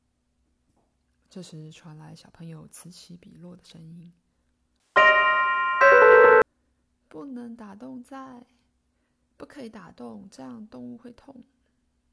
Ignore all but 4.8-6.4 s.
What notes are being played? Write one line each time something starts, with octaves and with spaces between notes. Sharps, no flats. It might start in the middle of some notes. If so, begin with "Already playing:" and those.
D#5 C6 F6 A#6 D7 F7
C#5 C6 E6 G6 B6 E7
B4
A4
A#4
A4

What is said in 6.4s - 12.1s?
不能打洞在，不可以打洞，这样动物会痛。